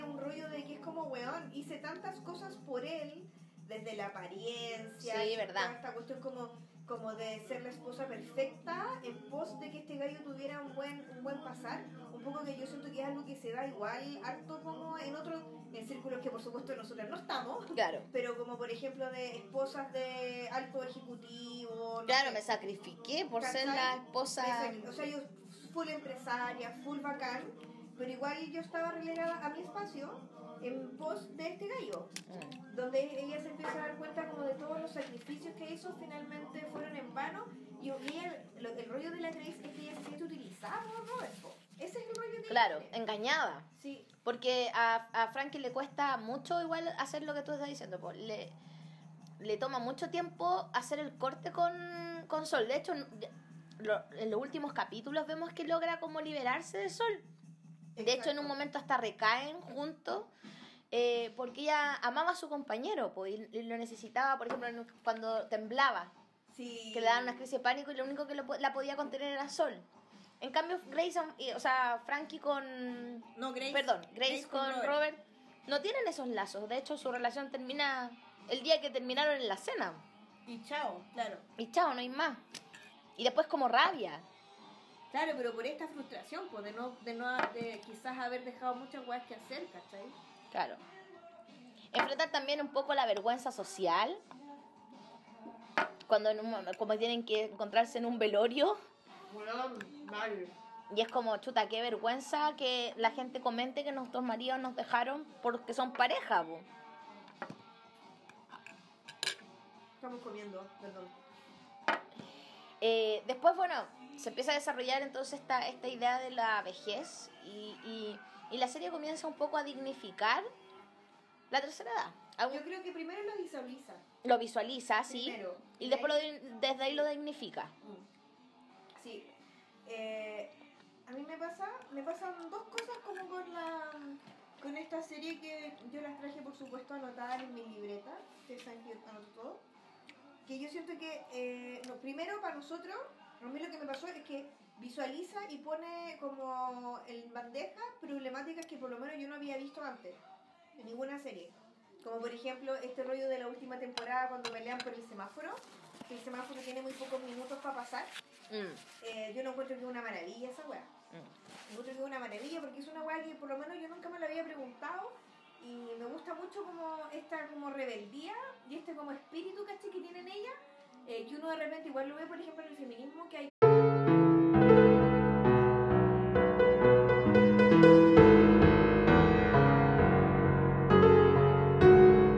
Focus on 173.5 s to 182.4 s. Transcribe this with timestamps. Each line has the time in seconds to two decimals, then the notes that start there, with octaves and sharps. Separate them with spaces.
173.62 C#3 A4
174.07 E3
174.54 C#2
174.61 B4
174.69 A4
174.77 B4
174.99 C#2
175.45 B2
175.90 B1
176.35 B1 B4
176.59 B4
176.81 B2 B4
177.09 B4
177.25 G#2
177.35 B4
177.59 B4
177.71 E3
177.83 B4
178.17 G#1 A4
178.62 G#1
179.07 E2
179.53 C#3
179.98 F#1
180.44 F#1
180.90 F#2 G#4
181.02 A4
181.16 G#4
181.35 C#3
181.81 G#1 F#4